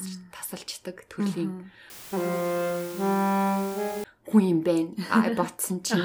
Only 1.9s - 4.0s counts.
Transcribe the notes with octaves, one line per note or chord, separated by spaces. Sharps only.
G3
F3
G3
G#3